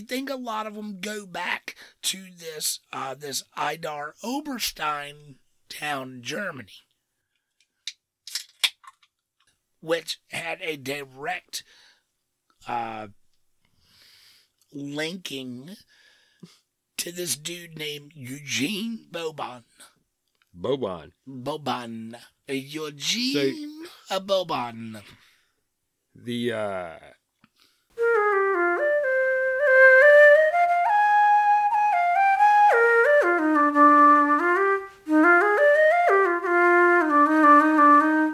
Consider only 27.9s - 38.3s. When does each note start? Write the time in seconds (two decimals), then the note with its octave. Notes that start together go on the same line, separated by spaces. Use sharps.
27.98 A#4
28.16 G#4
28.33 G4
28.55 F4
28.78 D5
29.00 D5
29.04 C5
29.60 D5
29.67 C5
30.02 D5
30.36 D#5
30.52 F5
30.69 F5
30.86 A#5
30.89 G#5
31.71 A#5
31.74 G#5
31.93 F5
32.16 G5
32.38 G#5
32.72 A#4
33.05 D5
33.22 F4
33.39 D#4
33.56 D4
33.73 D4
34.40 F4
34.56 G4
35.08 D#4
35.24 F4
35.42 G#4
35.58 D5
35.76 D#5
35.92 F5
36.09 G4
36.26 F4
36.42 G4
36.46 F4
37.01 D#4
37.10 D4
37.26 D#4
37.44 D4
37.61 D#4
37.78 D4
38.01 D#4